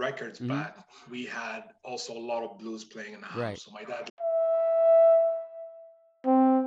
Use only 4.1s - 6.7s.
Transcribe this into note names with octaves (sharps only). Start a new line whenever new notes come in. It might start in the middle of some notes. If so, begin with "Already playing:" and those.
E5
C4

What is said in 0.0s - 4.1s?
records, mm-hmm. but we had also a lot of blues playing in the house. Right. So my dad